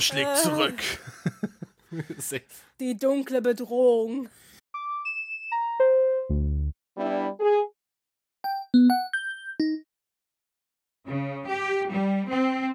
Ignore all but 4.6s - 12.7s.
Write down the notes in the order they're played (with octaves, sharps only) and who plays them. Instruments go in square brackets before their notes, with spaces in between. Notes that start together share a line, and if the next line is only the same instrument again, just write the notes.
[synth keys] D6
E7
A#5
C5
D2
[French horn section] G3 B3 D4 E4
G#4
[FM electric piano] G5
B3
F#5
G6
D#4
[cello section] C#3
G4
G3
C4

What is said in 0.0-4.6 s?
schlägt zurück. Die dunkle Bedrohung.